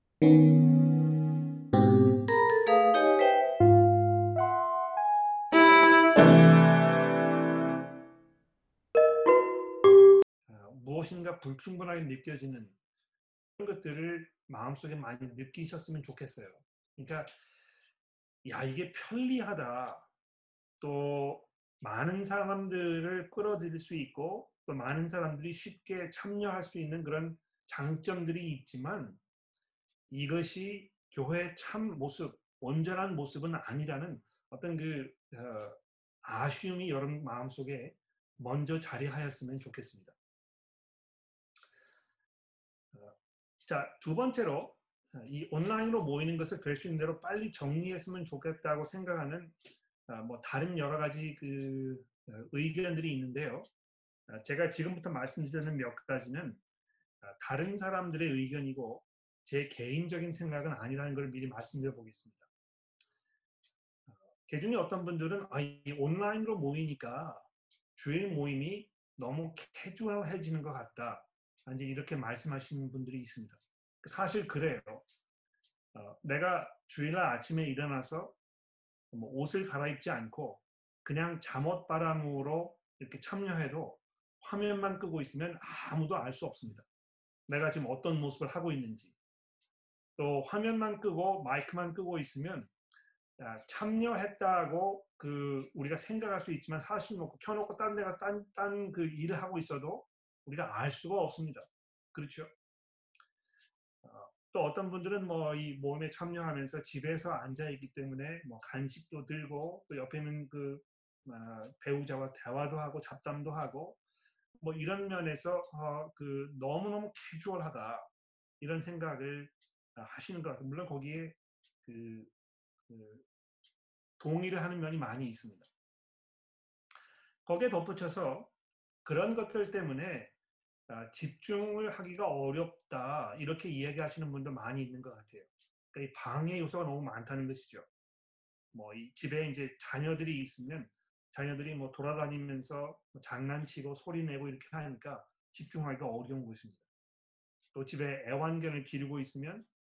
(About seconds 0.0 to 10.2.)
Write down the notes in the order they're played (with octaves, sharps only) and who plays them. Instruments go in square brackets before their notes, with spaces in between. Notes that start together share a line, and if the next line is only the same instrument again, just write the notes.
[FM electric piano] D#3 B3 C#4
G#2 B2 C4 G4
[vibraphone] G#4 A#4 A#5 B5
A4
A3 G#4 B4 F5 D#6
D#4 G4 C#5 D#5 G#5
B4 C5 E5 G5
[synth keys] G#2 F4 F5
E5 F#5 C6
G#5
[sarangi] E4 [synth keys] G4
[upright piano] C3 E3 A3 D4
[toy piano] A#4 D#5
E4 F#4 B4
[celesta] G4 [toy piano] D6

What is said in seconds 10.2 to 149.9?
어, 무엇인가 불충분하게 느껴지는 그런 것들을 마음속에 많이 느끼셨으면 좋겠어요. 그러니까 야 이게 편리하다. 또 많은 사람들을 끌어들일 수 있고 또 많은 사람들이 쉽게 참여할 수 있는 그런 장점들이 있지만 이것이 교회의 참 모습, 온전한 모습은 아니라는 어떤 그 어, 아쉬움이 여러분 마음속에 먼저 자리하였으면 좋겠습니다. 어, 자, 두 번째로 이 온라인으로 모이는 것을 될수 있는 대로 빨리 정리했으면 좋겠다고 생각하는 어, 뭐 다른 여러 가지 그 의견들이 있는데요. 제가 지금부터 말씀드리는 몇 가지는 다른 사람들의 의견이고 제 개인적인 생각은 아니라는 걸 미리 말씀드려 보겠습니다. 그 중에 어떤 분들은 아, 이 온라인으로 모이니까 주일 모임이 너무 캐주얼해지는 것 같다. 이제 이렇게 말씀하시는 분들이 있습니다. 사실 그래요. 어, 내가 주일날 아침에 일어나서 뭐 옷을 갈아입지 않고 그냥 잠옷 바람으로 이렇게 참여해도 화면만 끄고 있으면 아무도 알 수 없습니다. 내가 지금 어떤 모습을 하고 있는지. 또 화면만 끄고 마이크만 끄고 있으면 참여했다고 그 우리가 생각할 수 있지만 사실 뭐 켜놓고 딴 데가 딴딴 그 일을 하고 있어도 우리가 알 수가 없습니다. 그렇죠? 어, 또 어떤 분들은 뭐 이 모임에 참여하면서 집에서 앉아 있기 때문에 뭐 간식도 들고 또 옆에 있는 그 어, 배우자와 대화도 하고 잡담도 하고 뭐 이런 면에서 어, 그 너무너무 캐주얼하다 이런 생각을 하시는 것 같아요. 물론 거기에 그, 그 동의를 하는 면이 많이 있습니다. 거기에 덧붙여서 그런 것들 때문에 아, 집중을 하기가 어렵다 이렇게 이야기하시는 분도 많이 있는 것 같아요. 그러니까 이 방해 요소가 너무 많다는 것이죠. 뭐이 집에 이제 자녀들이 있으면 자녀들이 뭐 돌아다니면서 뭐 장난치고 소리내고 이렇게 하니까 집중하기가 어려운 것입니다. 또 집에 애완견을 기르고 있으면